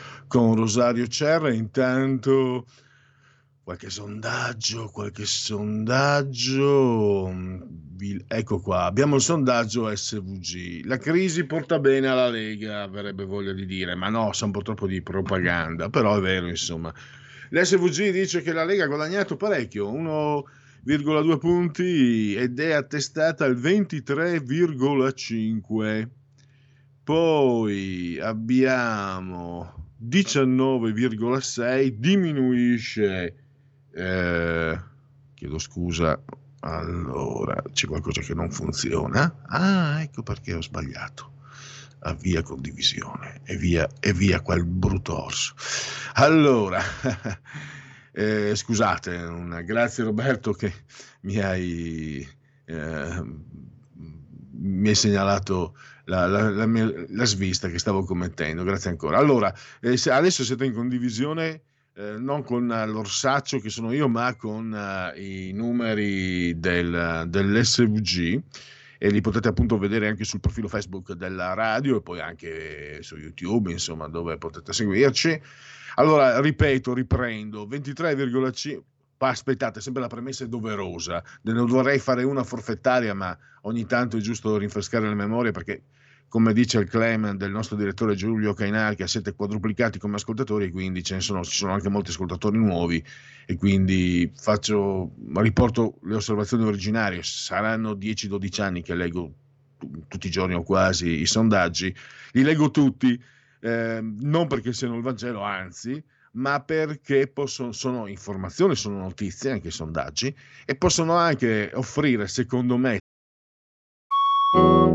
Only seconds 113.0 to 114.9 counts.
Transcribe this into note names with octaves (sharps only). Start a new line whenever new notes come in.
C#6
E2 F#3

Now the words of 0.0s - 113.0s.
con Rosario Cerra. Intanto qualche sondaggio, qualche sondaggio. mm, Ecco qua, abbiamo il sondaggio SVG. La crisi porta bene alla Lega, avrebbe voglia di dire, ma no, sa un po' troppo di propaganda, però è vero, insomma. L'SVG dice che la Lega ha guadagnato parecchio, 1,2 punti ed è attestata al 23,5. Poi abbiamo 19,6, diminuisce, eh, chiedo scusa, allora c'è qualcosa che non funziona. Ah, ecco perché ho sbagliato. Avvia condivisione e via, e via quel brutto orso. Allora, eh, scusate, un- grazie Roberto che mi hai, eh, mi hai segnalato la, la- la mia- la svista che stavo commettendo. Grazie ancora. Allora, eh, adesso siete in condivisione eh, non con eh, l'orsaccio che sono io, ma con eh, i numeri del, dell'SVG e li potete appunto vedere anche sul profilo Facebook della radio e poi anche su YouTube, insomma, dove potete seguirci. Allora, ripeto, riprendo, 23,5 ma aspettate, sempre la premessa è doverosa. Ne dovrei fare una forfettaria, ma ogni tanto è giusto rinfrescare la memoria perché, come dice il claim del nostro direttore Giulio Cainarca, siete quadruplicati come ascoltatori quindi ce ne sono, ci sono anche molti ascoltatori nuovi e quindi faccio, riporto le osservazioni originarie. Saranno 10-12 anni che leggo tutti i giorni o quasi i sondaggi, li leggo tutti, eh, non perché siano il Vangelo, anzi, ma perché possono, sono informazioni, sono notizie, anche sondaggi, e possono anche offrire, secondo me,